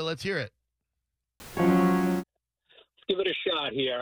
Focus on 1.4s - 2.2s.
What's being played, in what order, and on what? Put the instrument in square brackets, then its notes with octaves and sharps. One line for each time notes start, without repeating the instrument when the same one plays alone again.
[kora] F3 G#3 C#5 [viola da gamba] F#3 C#4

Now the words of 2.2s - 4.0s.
Let's give it a shot here.